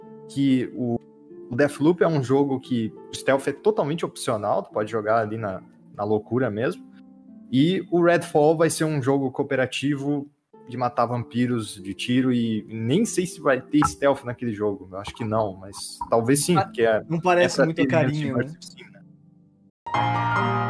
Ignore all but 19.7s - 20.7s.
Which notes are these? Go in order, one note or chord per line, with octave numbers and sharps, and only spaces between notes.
A#5
A#1 G#5 C6
A#5 D6
F6
A#2 G3 C6 D#6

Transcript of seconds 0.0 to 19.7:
que o, o Deathloop é um jogo que o stealth é totalmente opcional, tu pode jogar ali na, na loucura mesmo. E o Redfall vai ser um jogo cooperativo de matar vampiros de tiro e nem sei se vai ter stealth naquele jogo. Eu acho que não, mas talvez sim, porque é Não parece essa muito carinho, né? immersive sim, né?